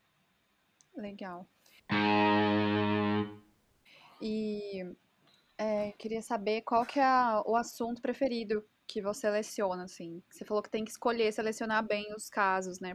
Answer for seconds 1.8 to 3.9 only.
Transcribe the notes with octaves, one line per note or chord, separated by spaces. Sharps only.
G#2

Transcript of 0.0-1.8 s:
Legal.